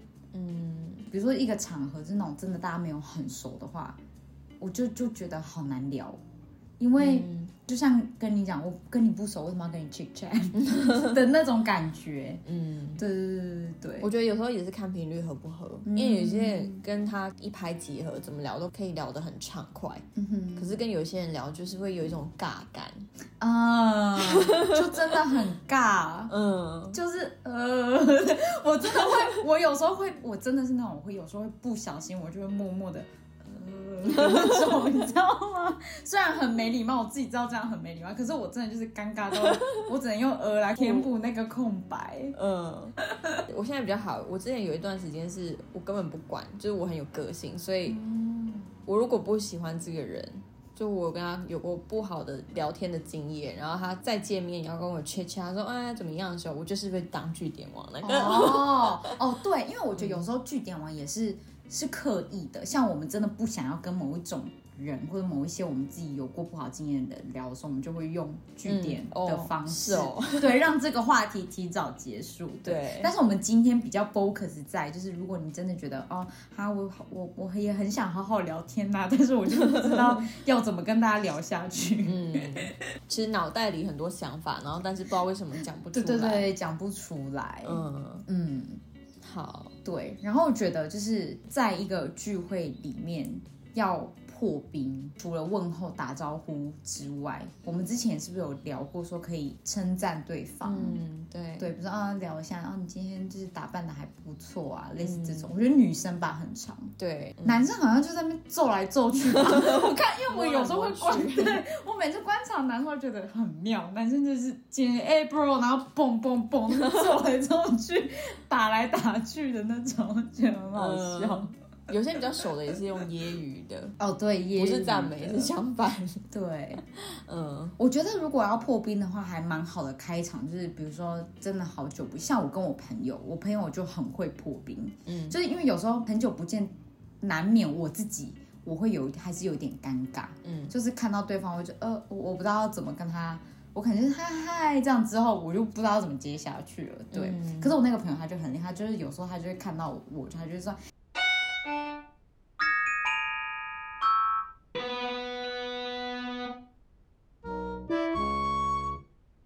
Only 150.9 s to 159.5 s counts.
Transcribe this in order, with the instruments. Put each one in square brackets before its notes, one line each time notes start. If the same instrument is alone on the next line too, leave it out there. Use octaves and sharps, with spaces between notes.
[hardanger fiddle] F#5
D4
[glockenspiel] D#6 F6 G#6 A#6 C#7 E7
D#7
A5 B5 D7 D#7 F7
C#6 E6 G6
[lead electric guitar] B3 B4
[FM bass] B1 [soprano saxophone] A#4
[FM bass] E4 [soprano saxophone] D5
[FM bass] C#2 [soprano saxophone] C#6